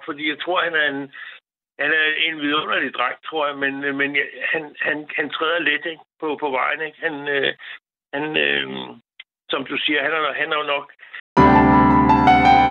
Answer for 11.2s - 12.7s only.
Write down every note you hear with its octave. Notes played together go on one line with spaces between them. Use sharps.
D2 C3 G3 D4 B5
G5
A5
B5
B5
A5
F#5
G5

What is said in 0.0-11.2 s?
Fordi jeg tror, han er en, han er en vidunderlig dreng, tror jeg, men, men han, han, han træder let ikke, på, på vejen. Ikke? Han, øh, han øh, som du siger, han har, han har jo nok